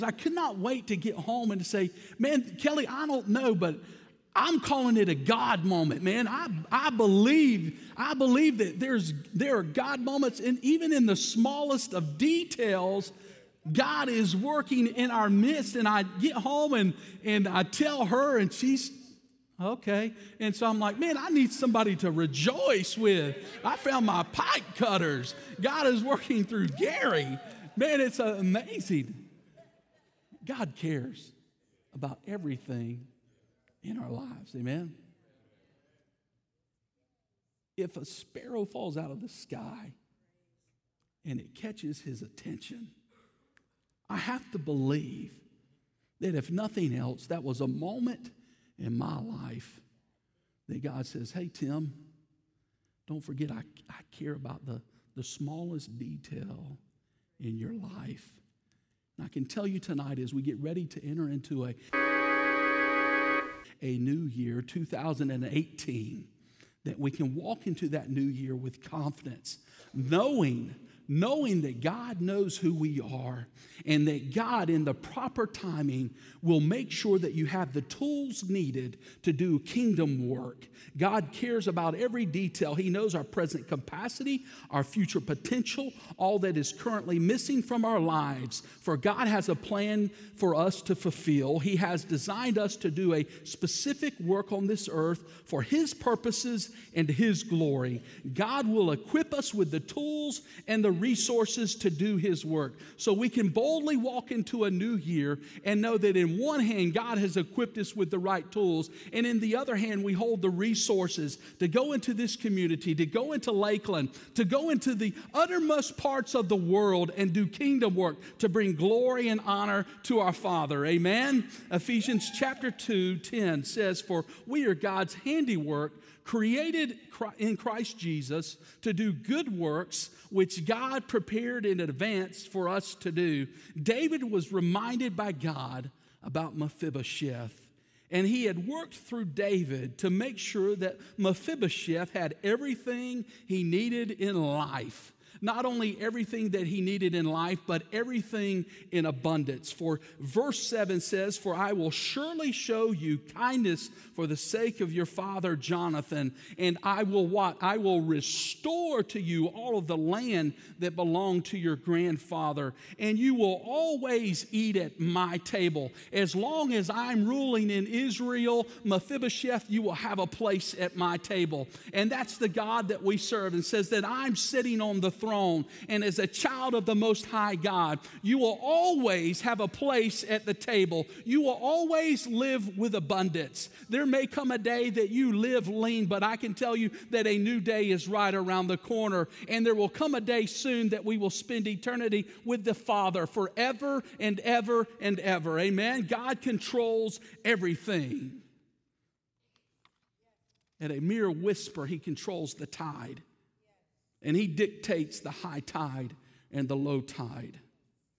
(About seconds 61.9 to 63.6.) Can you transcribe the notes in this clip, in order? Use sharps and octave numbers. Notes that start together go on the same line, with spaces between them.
C#4 D#4 G4 G#4 B4 C#5